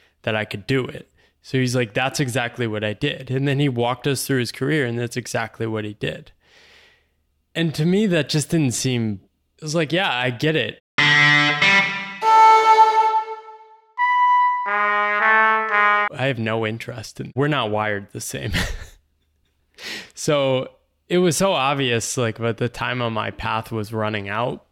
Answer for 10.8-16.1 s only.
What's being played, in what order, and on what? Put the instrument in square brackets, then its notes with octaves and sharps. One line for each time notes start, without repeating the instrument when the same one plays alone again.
[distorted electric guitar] D3
G3
[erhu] A4
[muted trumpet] B5
G#3
A3
G#3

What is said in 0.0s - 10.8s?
that I could do it. So he's like, that's exactly what I did. And then he walked us through his career, and that's exactly what he did. And to me, that just didn't seem it was like, yeah, I get it.